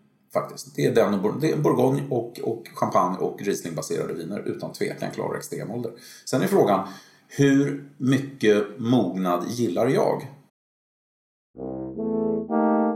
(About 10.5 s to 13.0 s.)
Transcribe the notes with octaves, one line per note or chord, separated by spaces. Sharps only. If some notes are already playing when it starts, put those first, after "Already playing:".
C2
E2 A3
A3 A#3 D#4 G4 A4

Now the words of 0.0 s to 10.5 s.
Faktiskt. Det är, den, det är Bourgogne och, och champagne och Riesling-baserade viner. Utan tvekan klarar extremålder. Sen är frågan. Hur mycket mognad gillar jag?